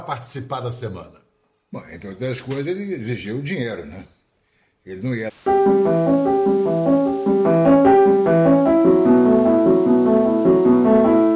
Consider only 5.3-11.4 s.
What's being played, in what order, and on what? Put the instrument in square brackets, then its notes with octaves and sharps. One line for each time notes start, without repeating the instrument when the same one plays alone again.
[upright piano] G4
G3
E3
C#4
G4
G3
E3
C#4
G4
G3
E3
C#4
G4
G3
E3
C#4
E4
F#3
B2
A3
E4
F#3
B2
A3
E4
F#3
B2
A3
E4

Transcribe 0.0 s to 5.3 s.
participar da semana? Bom, entre outras coisas, ele exigiu dinheiro, né? Ele não ia